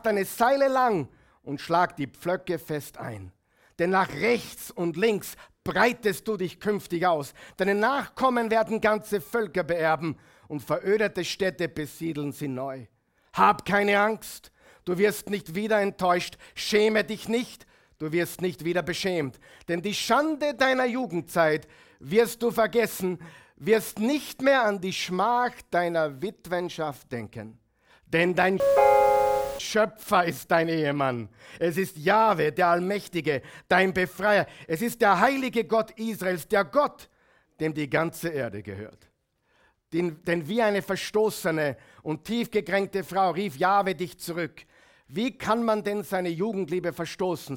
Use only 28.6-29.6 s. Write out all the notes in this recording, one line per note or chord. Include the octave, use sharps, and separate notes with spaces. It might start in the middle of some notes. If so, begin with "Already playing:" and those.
Already playing: C#5
G#4 C5 F5 G#5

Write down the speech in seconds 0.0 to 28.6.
deine Seile lang und schlag die Pflöcke fest ein. Denn nach rechts und links breitest du dich künftig aus. Deine Nachkommen werden ganze Völker beerben und verödete Städte besiedeln sie neu. Hab keine Angst, du wirst nicht wieder enttäuscht, schäme dich nicht, du wirst nicht wieder beschämt, denn die Schande deiner Jugendzeit wirst du vergessen, wirst nicht mehr an die Schmach deiner Witwenschaft denken. Denn dein